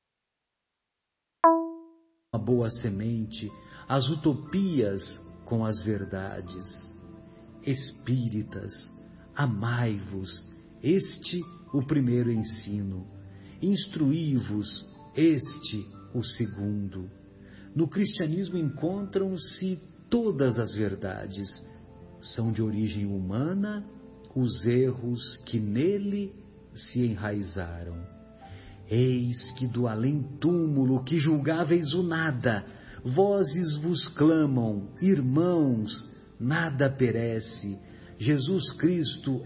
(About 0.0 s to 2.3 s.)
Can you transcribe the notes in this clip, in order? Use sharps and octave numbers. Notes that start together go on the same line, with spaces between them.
E4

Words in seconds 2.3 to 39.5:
a boa semente, as utopias com as verdades. Espíritas, amai-vos, este o primeiro ensino. Instruí-vos, este o segundo. No cristianismo encontram-se todas as verdades. São de origem humana os erros que nele se enraizaram. Eis que do além-túmulo que julgáveis o nada, vozes vos clamam, irmãos, nada perece, Jesus Cristo